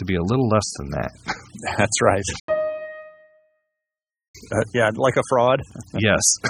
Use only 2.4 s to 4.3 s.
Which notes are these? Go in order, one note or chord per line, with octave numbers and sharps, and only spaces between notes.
D#5